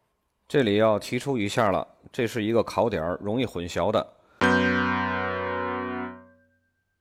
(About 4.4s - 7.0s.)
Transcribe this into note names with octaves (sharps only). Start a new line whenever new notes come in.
F#2 B3 G6